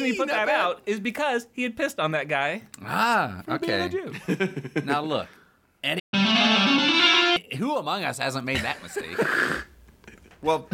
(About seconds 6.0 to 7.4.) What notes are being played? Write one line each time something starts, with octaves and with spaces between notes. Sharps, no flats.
G3
A3
A#3
G#3
A3
G3
C#4
D4
E4
F4
E4
F4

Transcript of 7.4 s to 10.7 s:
it- who among us hasn't made that mistake? Well,